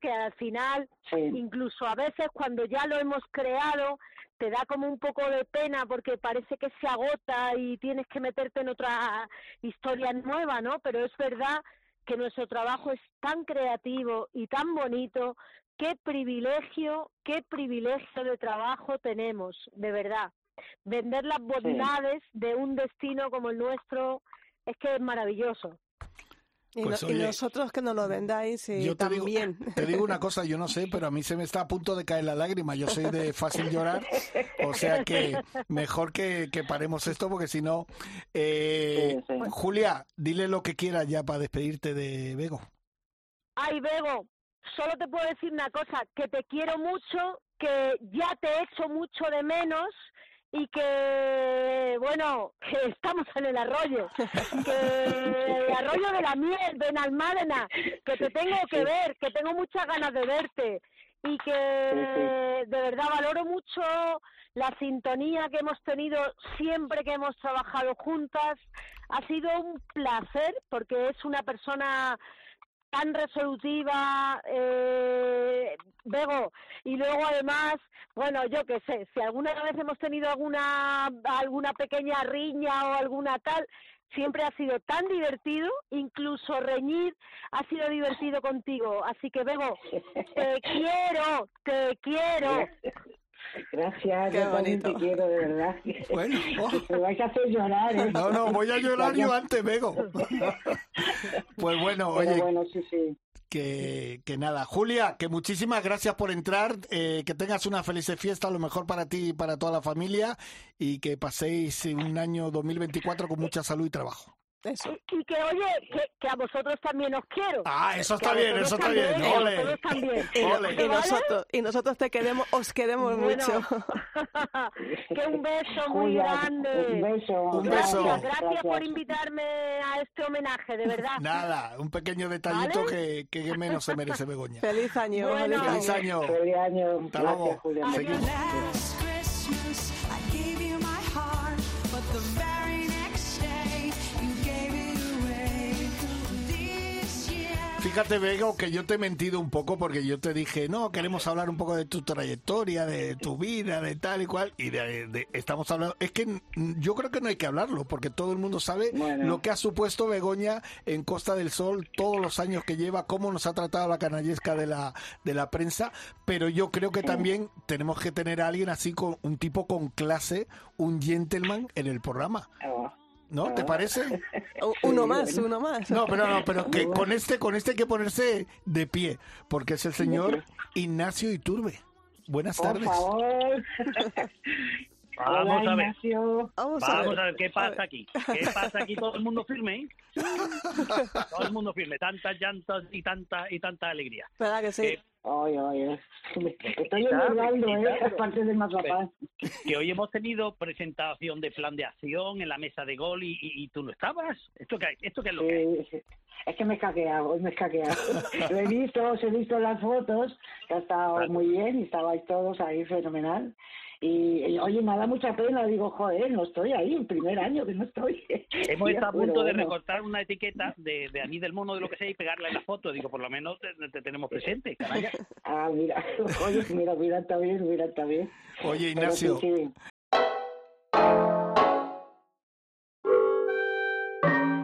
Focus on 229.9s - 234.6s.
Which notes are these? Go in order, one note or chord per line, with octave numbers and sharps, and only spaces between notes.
B4 E5 G5
F3 A3 D#4 D5 G#5
E3 F#3 C#4
C#4 G4 A4 B4
G5
E3 C#4 G5